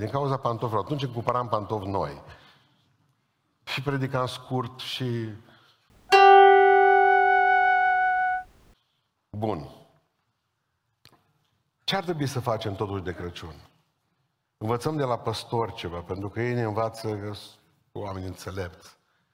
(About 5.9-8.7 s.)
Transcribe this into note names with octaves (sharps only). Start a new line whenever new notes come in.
G4 F#5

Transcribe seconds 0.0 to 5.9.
Din cauza pantofilor. Atunci când cumpăram pantofi noi. Și predicam scurt și